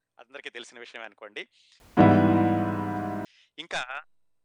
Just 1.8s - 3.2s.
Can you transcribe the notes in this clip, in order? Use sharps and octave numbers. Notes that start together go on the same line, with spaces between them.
G#2 E3 G3 B3 E4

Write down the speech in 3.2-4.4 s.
ఇంకా